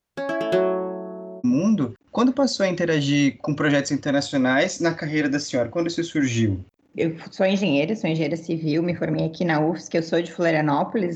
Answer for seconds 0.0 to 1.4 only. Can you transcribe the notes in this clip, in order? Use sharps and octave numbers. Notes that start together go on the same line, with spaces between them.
C#4
E4
A3
F#3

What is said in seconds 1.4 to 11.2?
mundo. Quando passou a interagir com projetos internacionais na carreira da senhora? Quando isso surgiu? Eu sou engenheira, sou engenheira civil, me formei aqui na UFSC, eu sou de Florianópolis,